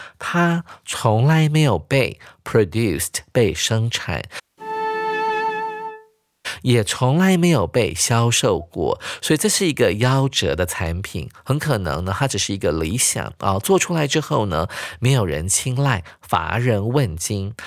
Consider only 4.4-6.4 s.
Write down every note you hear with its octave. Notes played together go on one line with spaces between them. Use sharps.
A4 A5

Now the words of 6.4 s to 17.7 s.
也从来没有被销售过，所以这是一个夭折的产品。很可能呢，它只是一个理想啊，做出来之后呢，没有人青睐，乏人问津。